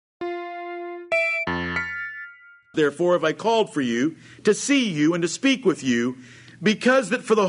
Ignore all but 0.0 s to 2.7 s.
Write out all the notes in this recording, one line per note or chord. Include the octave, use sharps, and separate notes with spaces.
F4 F5
E5 D7
F2 A6
F6 B6 C#7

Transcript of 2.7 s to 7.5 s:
therefore, have I called for you to see you and to speak with you, because that for the